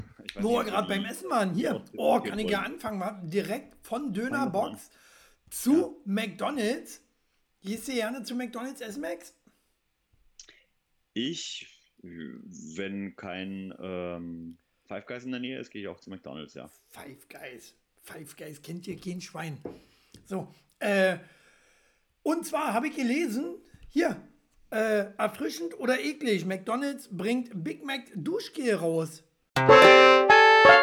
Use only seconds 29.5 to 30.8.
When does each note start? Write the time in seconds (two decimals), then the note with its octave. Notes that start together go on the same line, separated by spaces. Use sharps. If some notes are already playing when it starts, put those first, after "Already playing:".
29.56 C3
29.69 C4 A4 C#5
29.82 G4 D5
30.30 A4 G#5
30.65 C#5 F5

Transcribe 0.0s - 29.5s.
ich weiß nicht, gerade beim Essen waren, hier. Ja, Oh, kann ich ja anfangen. wa? Direkt von Dönerbox zu McDonalds. Gehst du gerne zu McDonalds essen, Max? Ich, wenn kein ähm, Five Guys in der Nähe ist, gehe ich auch zu McDonalds, ja. Five Guys. Five Guys kennt ihr kein Schwein. So, äh, und zwar habe ich gelesen, hier, äh, erfrischend oder eklig, McDonalds bringt Big Mac Duschgel raus.